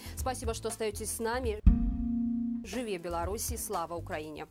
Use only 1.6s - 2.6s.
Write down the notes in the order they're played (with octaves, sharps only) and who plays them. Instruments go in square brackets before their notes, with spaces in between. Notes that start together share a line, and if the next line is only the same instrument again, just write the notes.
[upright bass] A#3 C4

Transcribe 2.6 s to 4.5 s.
Живи Беларусь и слава Украине!